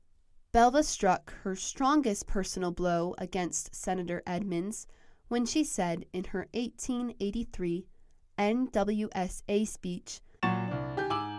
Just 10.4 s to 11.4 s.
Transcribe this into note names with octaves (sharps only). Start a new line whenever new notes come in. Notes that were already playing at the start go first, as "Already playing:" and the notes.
A#2 F#3 F#5 C#6 A6 E7
C2 D4
D#3 G4 G#5 G6
G#2 G#5 D6 E6 F#7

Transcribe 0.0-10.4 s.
Belva struck her strongest personal blow against Senator Edmunds when she said in her 1883 NWSA speech